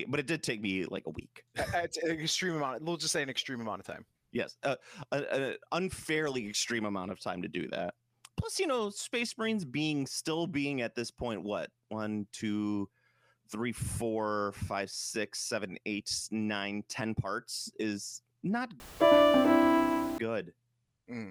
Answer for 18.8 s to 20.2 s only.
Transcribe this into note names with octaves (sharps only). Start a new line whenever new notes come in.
E4 D5
D4
C4
D4 E4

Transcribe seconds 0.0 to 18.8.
but it did take me like a week. it's an extreme amount. We'll just say an extreme amount of time. Yes, uh, an unfairly extreme amount of time to do that. Plus, you know, Space Marines being still being at this point, what one, two, three, four, five, six, seven, eight, nine, ten parts is not